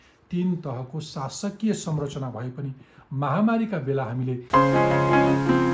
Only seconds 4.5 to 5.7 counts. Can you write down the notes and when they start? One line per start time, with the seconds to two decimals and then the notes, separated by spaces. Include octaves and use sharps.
4.53 C#3 C5 C6
4.72 F3 G#3 C#4
4.91 C#3
5.09 F3 G#3 C#4
5.27 C#3
5.46 F3 C4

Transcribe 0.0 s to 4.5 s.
तिन तहको शासकीय संरचना भए पनि महामारीका बेला हामीले